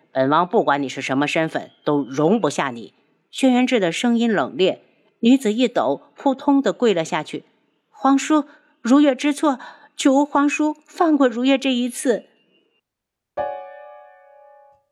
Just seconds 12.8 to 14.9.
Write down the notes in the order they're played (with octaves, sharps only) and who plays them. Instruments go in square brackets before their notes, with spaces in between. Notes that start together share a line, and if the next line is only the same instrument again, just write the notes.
[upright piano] C#5 D5 F#5 G#5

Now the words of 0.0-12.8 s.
本王不管你是什么身份，都容不下你！轩辕志的声音冷冽。女子一抖，扑通的跪了下去。皇叔，如月知错，求皇叔放过如月这一次。